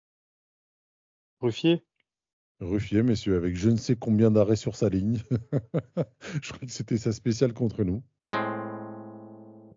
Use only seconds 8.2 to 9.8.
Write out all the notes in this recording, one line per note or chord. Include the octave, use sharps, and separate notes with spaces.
A2 G#3 C4